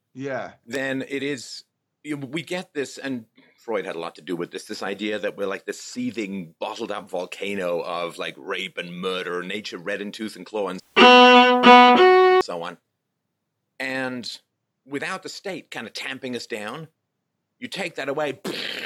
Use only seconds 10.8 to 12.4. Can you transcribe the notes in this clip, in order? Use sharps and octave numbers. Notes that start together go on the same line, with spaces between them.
B3
B3
F#4